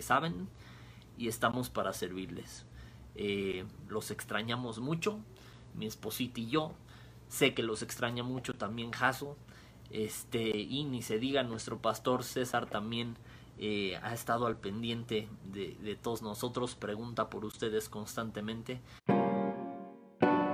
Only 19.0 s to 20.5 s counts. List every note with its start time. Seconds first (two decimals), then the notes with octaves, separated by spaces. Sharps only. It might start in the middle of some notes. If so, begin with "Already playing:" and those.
19.09 G3 A#3 C#4 F4
20.22 F#3 B3 D4 F#4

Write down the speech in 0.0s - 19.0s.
saben y estamos para servirles. Eh, los extrañamos mucho, mi esposita y yo. Sé que los extraña mucho también Jaso. Este, y ni se diga, nuestro pastor César también eh, ha estado al pendiente de, todos nosotros, pregunta por ustedes constantemente.